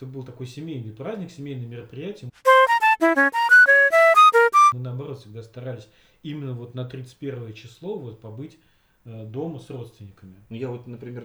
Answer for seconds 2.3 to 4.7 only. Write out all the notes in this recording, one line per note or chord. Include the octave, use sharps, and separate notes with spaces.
C5
A#5
A5
E4
C#4
A#5
F#6
C#5
E5
D#6
A#4
D6